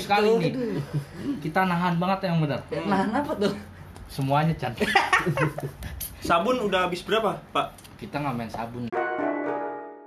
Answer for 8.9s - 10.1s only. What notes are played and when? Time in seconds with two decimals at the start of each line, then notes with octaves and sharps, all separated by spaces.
8.93 F4 F#4 A#4 D#5 F#5
9.18 D4 E4 F#4 G#4 E5
9.44 G#4 A#4 D5